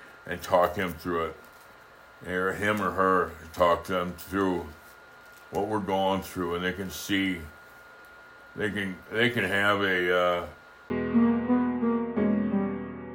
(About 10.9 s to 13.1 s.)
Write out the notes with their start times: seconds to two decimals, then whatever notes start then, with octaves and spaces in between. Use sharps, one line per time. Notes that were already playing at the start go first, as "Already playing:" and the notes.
Already playing: E2 B2 G#3
11.14 A#3
11.49 B3
11.82 A#3
12.16 E2 B2 G#3 A#3 C#4
12.51 G3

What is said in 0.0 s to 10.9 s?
and talk him through it, or him or her, talk to them through what we're going through, and they can see, they can they can have a uh,